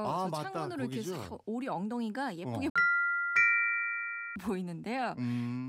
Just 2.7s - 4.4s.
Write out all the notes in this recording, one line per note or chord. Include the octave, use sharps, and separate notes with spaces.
F6 B6
F6 A#6 B6 D7